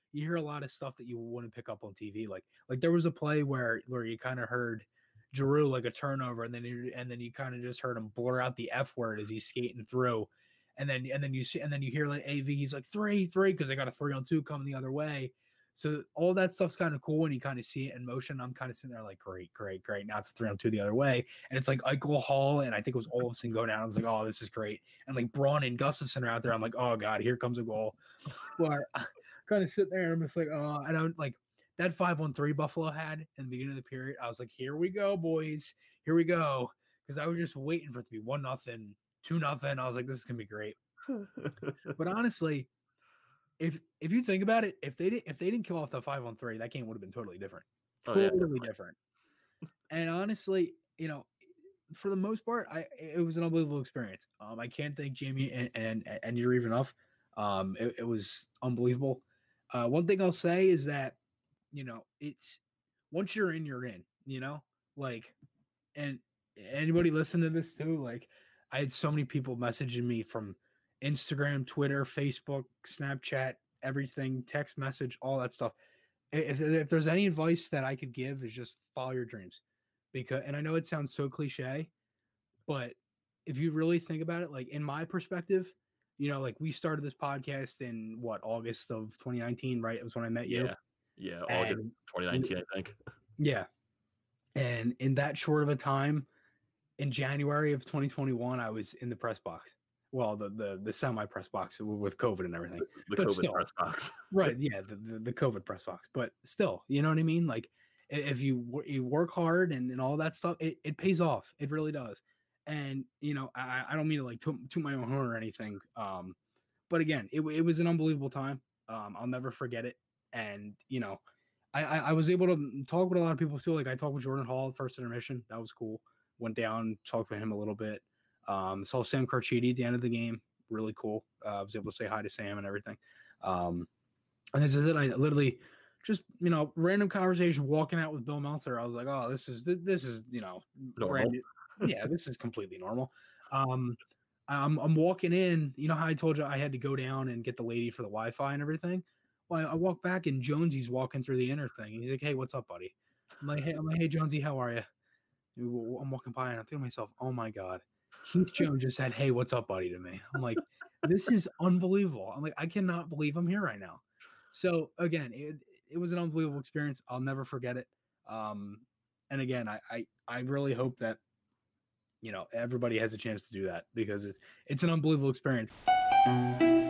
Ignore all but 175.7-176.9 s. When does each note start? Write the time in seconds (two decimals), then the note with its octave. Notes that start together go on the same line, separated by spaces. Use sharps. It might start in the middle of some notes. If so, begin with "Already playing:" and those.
175.88 F#5
176.12 G5
176.26 B2
176.60 E4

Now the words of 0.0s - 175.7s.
you hear a lot of stuff that you wouldn't pick up on TV. Like like there was a play where where you kind of heard Giroux like a turnover, and then you, and then you kind of just heard him blur out the F word as he's skating through, and then and then you see and then you hear like AV, he's like three three because they got a three on two coming the other way. So all that stuff's kind of cool when you kind of see it in motion. I'm kind of sitting there like, great, great, great. Now it's three on two the other way, and it's like Eichel Hall and I think it was Olofsson go down. I was like, oh, this is great. And like Braun and Gustafsson are out there. I'm like, oh god, here comes a goal. Where I kind of sit there and I'm just like, oh, I don't like that five on three Buffalo had in the beginning of the period. I was like, here we go, boys, here we go, because I was just waiting for it to be one nothing, two nothing. I was like, this is gonna be great. But honestly, if if you think about it, if they didn't if they didn't kill off the five on three, that game would have been totally different. Oh, yeah. totally different. And honestly, you know, for the most part, I it was an unbelievable experience. Um, I can't thank Jamie and and and you're even enough. Um, it, it was unbelievable. Uh, one thing I'll say is that, you know, it's once you're in, you're in. You know, like, and anybody listen to this too, like, I had so many people messaging me from Instagram, Twitter, Facebook, Snapchat, everything, text message, all that stuff. If, if there's any advice that I could give is just follow your dreams. Because and I know it sounds so cliche, but if you really think about it, like in my perspective, you know, like we started this podcast in what August of 2019, right? It was when I met you. Yeah. August And 2019, I think. yeah. And in that short of a time, in January of 2021, I was in the press box. Well, the the the semi press box with COVID and everything. The But COVID still. press box. Right. Yeah. The, the, the COVID press box. But still, you know what I mean? Like if you you work hard and, and all that stuff, it, it pays off. It really does. And you know, I, I don't mean to like toot, toot my own horn or anything. Um, but again, it, it was an unbelievable time. Um, I'll never forget it. And you know, I, I I was able to talk with a lot of people too. Like I talked with Jordan Hall at first intermission. That was cool. Went down, talked with him a little bit. Um, saw Sam Carchidi at the end of the game. Really cool. Uh, I was able to say hi to Sam and everything. Um, and this is it. I literally just you know random conversation walking out with Bill Meltzer. I was like, oh, this is this is you know Normal. brand new- yeah, this is completely normal. Um, I'm I'm walking in. You know how I told you I had to go down and get the lady for the Wi-Fi and everything. Well, I, walk back and Jonesy's walking through the inner thing. He's like, "Hey, what's up, buddy?" I'm like, "Hey, I'm like, hey, Jonesy, how are you?" I'm walking by and I think to myself, "Oh my god." Keith Jones just said, "Hey, what's up, buddy?" to me. I'm like, "This is unbelievable." I'm like, "I cannot believe I'm here right now." So again, it it was an unbelievable experience. I'll never forget it. Um, and again, I, I I really hope that you know everybody has a chance to do that because it's it's an unbelievable experience.